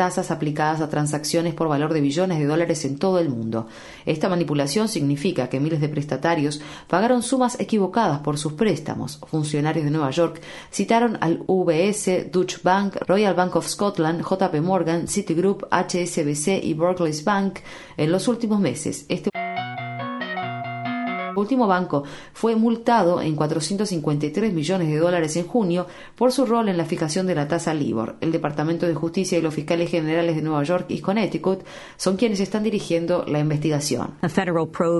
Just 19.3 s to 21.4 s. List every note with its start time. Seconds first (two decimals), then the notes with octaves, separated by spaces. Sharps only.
19.35 F#3 F5
19.57 B2 F#5
19.78 B2 F5
19.99 B3 C#5
20.20 F#3 D#5
20.37 F#5
20.42 B2 F5
20.64 B2 F5
20.85 B3 F5
21.07 F#3 F5
21.19 C#5